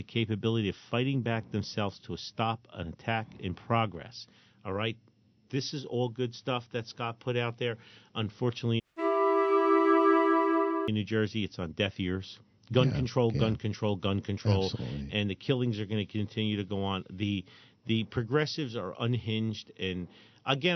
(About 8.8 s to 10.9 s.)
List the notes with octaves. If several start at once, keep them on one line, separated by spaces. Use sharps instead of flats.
E4 G4